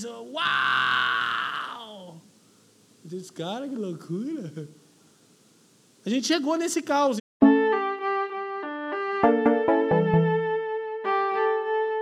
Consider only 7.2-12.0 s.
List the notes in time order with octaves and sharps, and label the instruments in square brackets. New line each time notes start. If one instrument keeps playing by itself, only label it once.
[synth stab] A3 C#4 [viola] A4
[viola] G4
G4
G4
D4
G4
[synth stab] A#3 D4 [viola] A4
[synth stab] A#3 D4
C#4 E4
E3 G3
E3
[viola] G4
A4
A4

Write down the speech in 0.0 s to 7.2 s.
Uau! Diz, cara, que loucura. A gente chegou nesse caos.